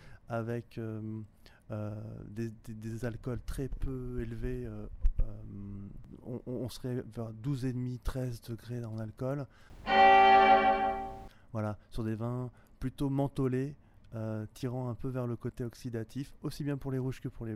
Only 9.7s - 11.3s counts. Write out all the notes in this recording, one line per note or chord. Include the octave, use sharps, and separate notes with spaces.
A3 C#4 G4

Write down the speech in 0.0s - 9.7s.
avec euh, euh, des, alcools très peu élevés. On, serait vers 12,5, 13 degrés en alcool.